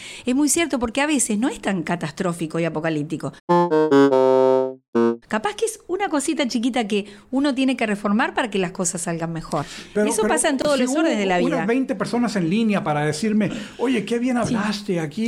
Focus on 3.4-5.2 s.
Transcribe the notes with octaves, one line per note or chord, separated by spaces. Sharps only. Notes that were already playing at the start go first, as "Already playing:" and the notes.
F3
D#3
C#3
C3
A#2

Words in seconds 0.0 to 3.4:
es muy cierto porque a veces no es tan catastrófico y apocalíptico.